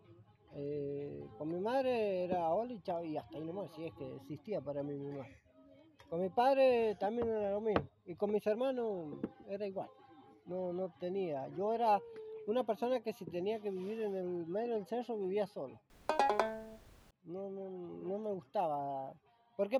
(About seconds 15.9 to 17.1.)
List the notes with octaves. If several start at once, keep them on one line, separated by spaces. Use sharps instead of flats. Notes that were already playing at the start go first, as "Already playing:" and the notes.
D#4
C#4
G#3
A3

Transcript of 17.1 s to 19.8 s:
No, no, no me gustaba. ¿Por qué?